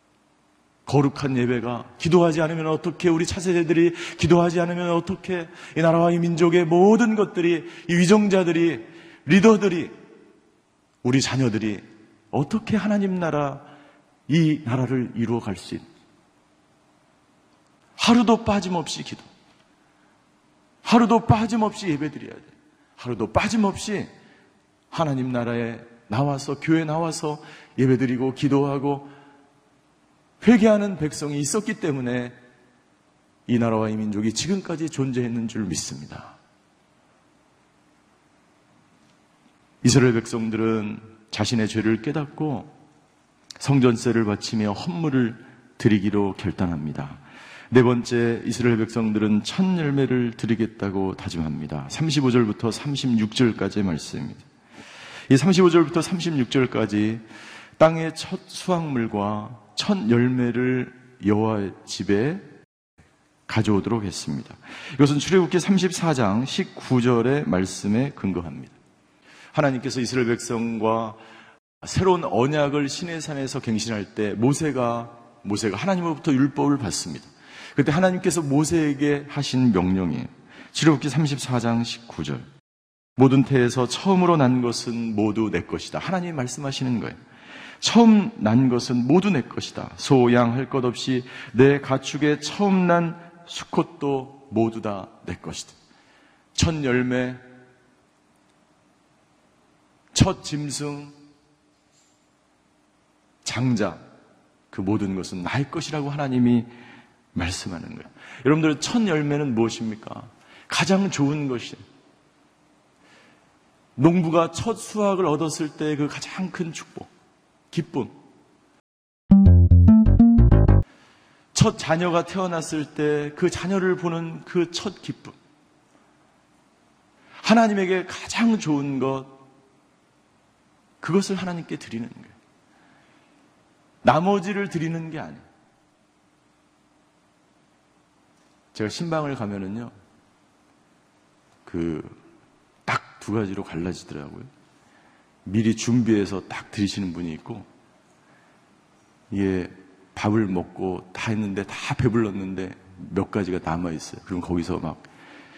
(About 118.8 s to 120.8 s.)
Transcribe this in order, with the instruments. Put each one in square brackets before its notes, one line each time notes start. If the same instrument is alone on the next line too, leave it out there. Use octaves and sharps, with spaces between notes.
[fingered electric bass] G3
F2
F2
A3
F#1
A#3
A#1
G#1
G1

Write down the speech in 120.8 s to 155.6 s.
첫 자녀가 태어났을 때 그 자녀를 보는 그 첫 기쁨. 하나님에게 가장 좋은 것, 그것을 하나님께 드리는 거예요. 나머지를 드리는 게 아니에요. 제가 신방을 가면은요, 그, 딱 두 가지로 갈라지더라고요. 미리 준비해서 딱 드리시는 분이 있고, 이게 밥을 먹고 다 했는데 다 배불렀는데 몇 가지가 남아있어요. 그럼 거기서 막